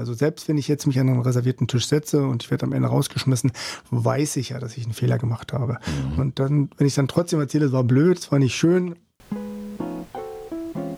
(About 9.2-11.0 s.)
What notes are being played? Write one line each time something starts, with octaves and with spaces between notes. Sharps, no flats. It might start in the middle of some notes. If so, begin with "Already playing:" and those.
G#3 B4
F3 A3 B3 C#4 D#4 F4
F#4 A4 B4 C5 F#5 G5
E4
E3 G#3 C4 C#4 F4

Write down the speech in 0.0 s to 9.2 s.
Also selbst wenn ich jetzt mich an einen reservierten Tisch setze und ich werde am Ende rausgeschmissen, weiß ich ja, dass ich einen Fehler gemacht habe. Mhm. Und dann, wenn ich dann trotzdem erzähle, es war blöd, es war nicht schön,